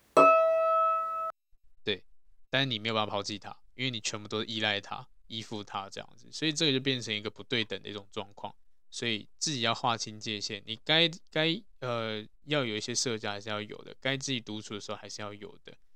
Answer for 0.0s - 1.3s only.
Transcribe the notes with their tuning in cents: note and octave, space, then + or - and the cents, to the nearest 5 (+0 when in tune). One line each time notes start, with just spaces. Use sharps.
E5 -25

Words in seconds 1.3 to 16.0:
对，但是你没有办法抛弃他，因为你全部都是依赖他、依附他这样子，所以这个就变成一个不对等的一种状况。所以自己要划清界限，你该该呃要有一些社交还是要有的，该自己独处的时候还是要有的。